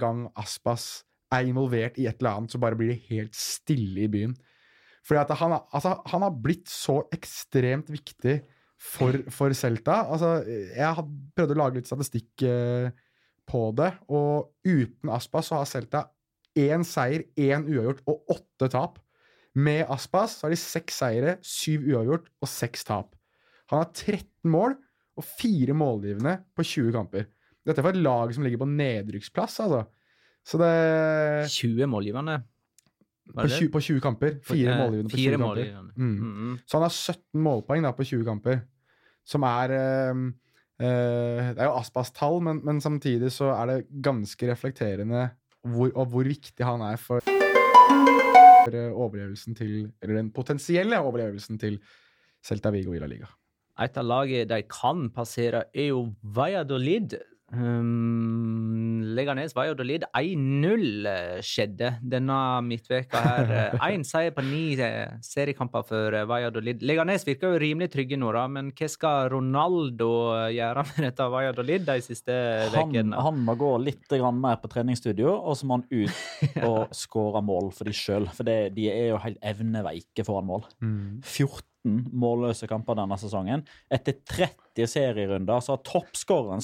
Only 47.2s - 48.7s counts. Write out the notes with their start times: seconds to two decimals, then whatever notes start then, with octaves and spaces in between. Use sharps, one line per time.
47.27 G4
47.40 D5
47.55 C5
47.74 B5
47.89 C#4
48.07 C5
48.19 C5
48.35 F#5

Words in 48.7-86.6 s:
eh, overlevelsen til Eller den potensielle overlevelsen til Celta Vigo Villa Liga. Et av laget de kan passere, er jo Valladolid. Um, Leganes Valladolid 1-0 eh, skjedde denne midtveka her. Én seier på ni eh, seriekamper for eh, Valladolid. Leganes virker jo rimelig trygge nå, da, men hva skal Ronaldo eh, gjøre med dette Valladolid de siste Han, ukene? han må gå litt mer på treningsstudio, og så må han ut og skåre mål for de sjøl. For det, de er jo helt evneveike foran mål. 14 målløse kamper denne sesongen. Etter 30 serierunder så har toppskåreren